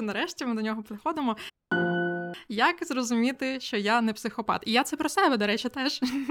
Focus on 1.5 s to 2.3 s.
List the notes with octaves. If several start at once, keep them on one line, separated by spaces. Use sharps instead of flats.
F3 F#6